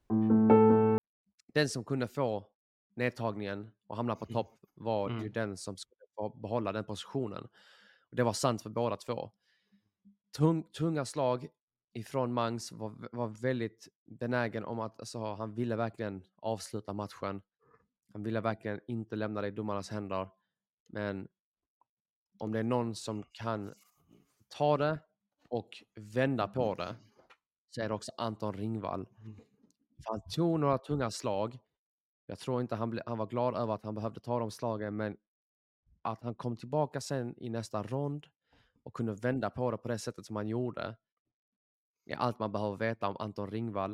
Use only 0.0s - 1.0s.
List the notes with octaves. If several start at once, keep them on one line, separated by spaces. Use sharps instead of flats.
A2
A3
A2 A4
A3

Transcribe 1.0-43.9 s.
den som kunde få nedtagningen och hamna på topp var ju Mm. den som skulle behålla den positionen. Och det var sant för båda två. Tung, tunga slag ifrån Mangs var, var väldigt benägen om att alltså, han ville verkligen avsluta matchen. Han ville verkligen inte lämna det i domarnas händer. Men om det är någon som kan ta det och vända på det så är det också Anton Ringvall. För han tog några tunga slag. Jag tror inte han, ble, han var glad över att han behövde ta de slagen, men att han kom tillbaka sen i nästa rond och kunde vända på det på det sättet som han gjorde är allt man behöver veta om Anton Ringvall.